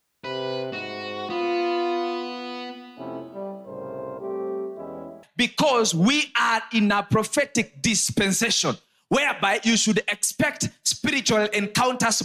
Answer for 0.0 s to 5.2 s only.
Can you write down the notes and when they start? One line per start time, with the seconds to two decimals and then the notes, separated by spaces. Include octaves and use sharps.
0.24 C3 B4
0.73 G#2 F#4
1.30 B3 F4
2.98 F2 C3 A3 C#4 E4
3.32 G3
3.66 C2 A2 C#3 A#4 C5
4.20 G3 A3 C4 G4
4.76 E2 G#3 C#4 E4